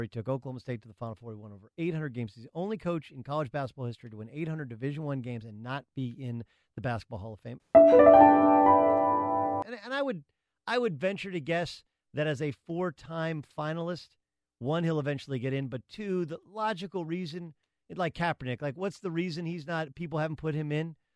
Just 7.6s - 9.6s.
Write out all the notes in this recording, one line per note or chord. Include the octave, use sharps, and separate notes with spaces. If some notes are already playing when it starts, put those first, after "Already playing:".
D4 E5
B4
D4 D5
E5
G5
D4 A5
D4
B5